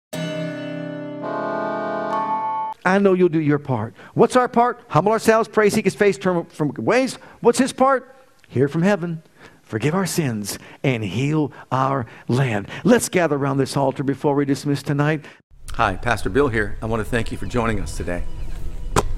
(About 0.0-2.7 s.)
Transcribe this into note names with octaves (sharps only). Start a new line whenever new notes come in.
C3 E3 D4 D#5
F3 G#3 A3
A5 C#6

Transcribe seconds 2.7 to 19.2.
I know you'll do your part. What's our part? Humble ourselves, pray, seek his face, turn from ways. What's his part? Hear from heaven forgive our sins, and heal our land. Let's gather around this altar before we dismiss tonight. Hi, Pastor Bill here. I want to thank you for joining us today.